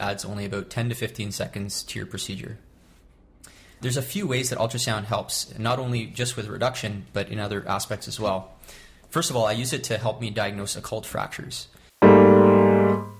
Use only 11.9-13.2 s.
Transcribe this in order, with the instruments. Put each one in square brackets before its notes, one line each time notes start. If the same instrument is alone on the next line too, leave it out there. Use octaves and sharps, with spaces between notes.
[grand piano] G#2 G3 A3 A#3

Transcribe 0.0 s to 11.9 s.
adds only about 10 to 15 seconds to your procedure. There's a few ways that ultrasound helps, not only just with reduction, but in other aspects as well. First of all, I use it to help me diagnose occult fractures.